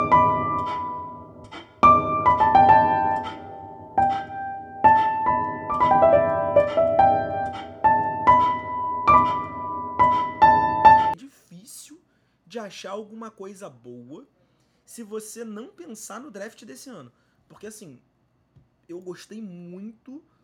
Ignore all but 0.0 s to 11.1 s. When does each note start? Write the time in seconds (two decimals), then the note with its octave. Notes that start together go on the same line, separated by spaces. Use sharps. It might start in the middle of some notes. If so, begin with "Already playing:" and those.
Already playing: D6
0.12 B5
1.83 D6
2.26 B5
2.40 A5
2.55 G5
2.69 A5
3.98 G5
4.84 A5
5.26 B5
5.70 D6
5.80 B5
5.91 G5
6.02 E5
6.13 D5
6.56 D5
6.77 E5
6.99 G5
7.84 A5
8.27 B5
9.08 D6
9.14 B5
9.99 B5
10.42 A5
10.85 A5